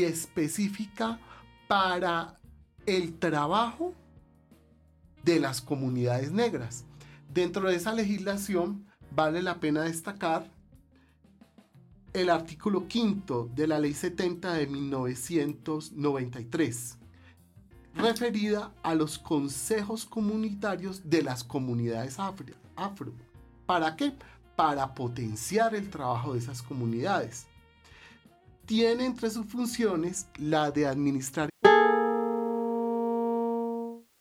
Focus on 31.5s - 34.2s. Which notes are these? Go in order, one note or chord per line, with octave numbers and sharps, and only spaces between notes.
A#3 G#4 A4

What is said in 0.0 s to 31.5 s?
específica para el trabajo de las comunidades negras. Dentro de esa legislación vale la pena destacar el artículo quinto de la Ley 70 de 1993 referida a los consejos comunitarios de las comunidades afro. ¿Para qué? Para potenciar el trabajo de esas comunidades. Tiene entre sus funciones la de administrar